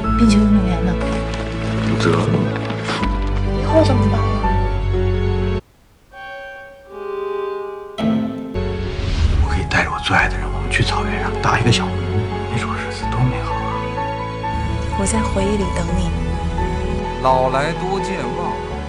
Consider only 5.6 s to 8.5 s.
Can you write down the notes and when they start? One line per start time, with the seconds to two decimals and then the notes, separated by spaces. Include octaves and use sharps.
6.13 C#5 G5
6.87 G#3 G4
7.98 D#2 A2 C4 A4 E5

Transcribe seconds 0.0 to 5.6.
冰球运动员呢？不知道。以后怎么